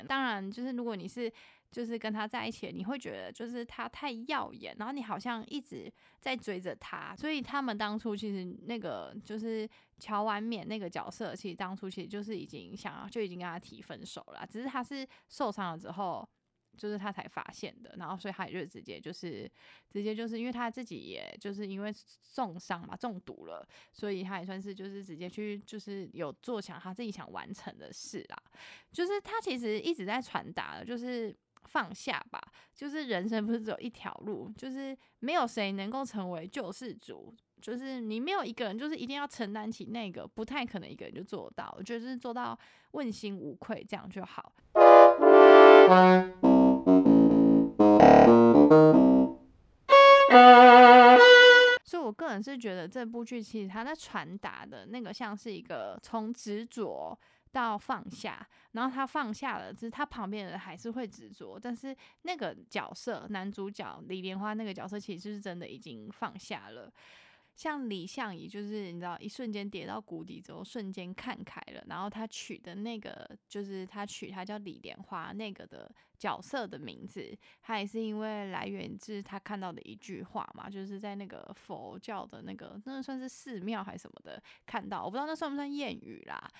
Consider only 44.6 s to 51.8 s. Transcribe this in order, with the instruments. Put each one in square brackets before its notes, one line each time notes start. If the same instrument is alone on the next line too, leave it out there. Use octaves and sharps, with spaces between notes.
[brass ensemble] F4 G#4 B4 D5 D#5
D4 E4 F4 G4 A4
F#3
[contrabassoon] C2
F#2
A1
A1
G#2
D1
A#2
D2
D#3
C2
[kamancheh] C#5
B3
B4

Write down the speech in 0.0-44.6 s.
当然，就是如果你是。就是跟他在一起，你会觉得就是他太耀眼，然后你好像一直在追着他，所以他们当初其实那个就是乔完冕那个角色，其实当初其实就是已经想要就已经跟他提分手了，只是他是受伤了之后，就是他才发现的，然后所以他也就直接就是直接就是因为他自己也就是因为重伤嘛中毒了，所以他也算是就是直接去就是有做想他自己想完成的事啦，就是他其实一直在传达的，就是。放下吧，就是人生不是只有一条路，就是没有谁能够成为救世主，就是你没有一个人，就是一定要承担起那个，不太可能一个人就做到。我觉得是做到问心无愧这样就好。